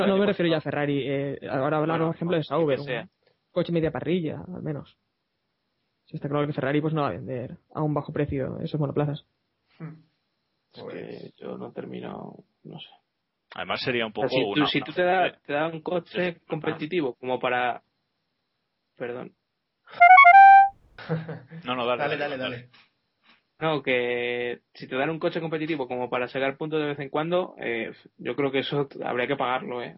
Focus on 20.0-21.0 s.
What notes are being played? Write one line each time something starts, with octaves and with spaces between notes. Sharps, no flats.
F5
F#5
C#6
F5
G5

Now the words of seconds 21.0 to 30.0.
No, no, dale. Dale, dale, dale. No, que si te dan un coche competitivo como para sacar puntos de vez en cuando, eh, yo creo que eso habría que pagarlo, ¿eh?